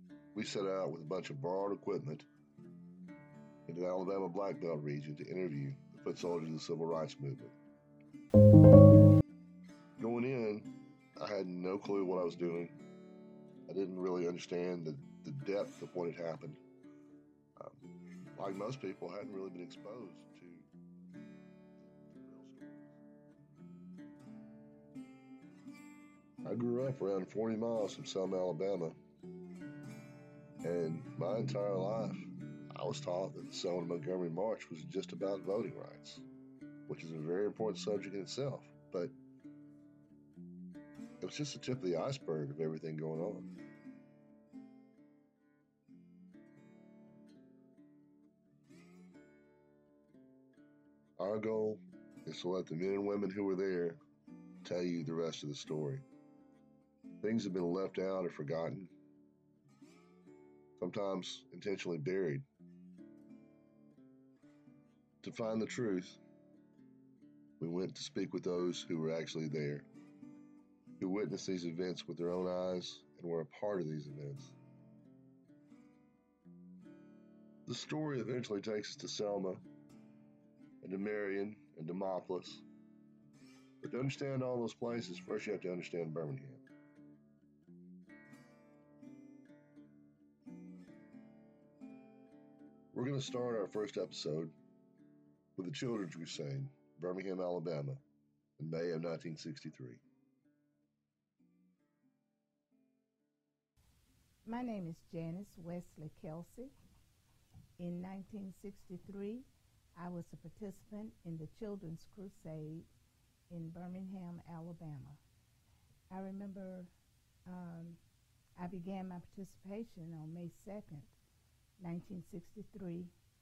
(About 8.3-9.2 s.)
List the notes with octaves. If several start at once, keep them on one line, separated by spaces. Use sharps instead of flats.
G#2 C5
D#3
C5
G#2 C#5
D#3